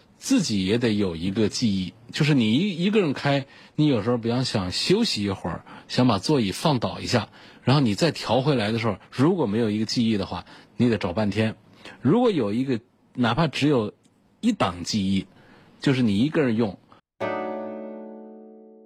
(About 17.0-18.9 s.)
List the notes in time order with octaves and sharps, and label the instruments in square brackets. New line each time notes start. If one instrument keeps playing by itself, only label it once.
[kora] F#3 A3 D4 D#4